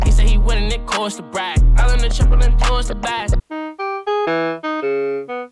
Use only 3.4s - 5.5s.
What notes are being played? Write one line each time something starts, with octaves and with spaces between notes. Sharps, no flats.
D#4
G4
G#4
E3
D#4
C#3
B3